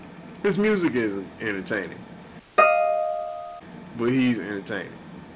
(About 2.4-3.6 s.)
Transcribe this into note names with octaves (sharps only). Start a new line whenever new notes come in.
D#5 F5 D#6